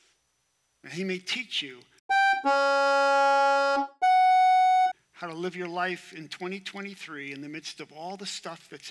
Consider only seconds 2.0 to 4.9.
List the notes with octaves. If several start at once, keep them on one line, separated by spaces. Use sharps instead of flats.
G5
C#4
F#5